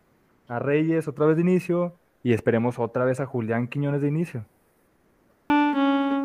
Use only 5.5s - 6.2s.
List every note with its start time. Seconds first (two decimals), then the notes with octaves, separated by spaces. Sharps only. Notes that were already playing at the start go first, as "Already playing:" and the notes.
Already playing: D4
5.75 C#4